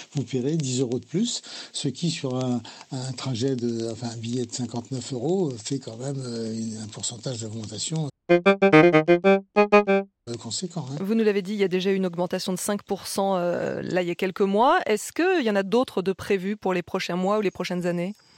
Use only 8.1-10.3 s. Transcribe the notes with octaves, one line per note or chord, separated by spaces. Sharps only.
F3
G3
G3
D#3
F3
D#3
F3
G3
G#3
G#3
G3